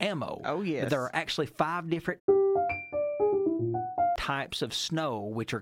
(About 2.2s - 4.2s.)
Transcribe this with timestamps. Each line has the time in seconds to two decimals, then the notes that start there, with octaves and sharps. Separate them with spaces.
2.28 G4
2.55 F5
2.69 D7
2.92 D5
3.20 G#4
3.32 G4
3.46 E4
3.59 A#2
3.74 F#5
3.98 F5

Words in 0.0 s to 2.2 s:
ammo. Oh, yes. There are actually five different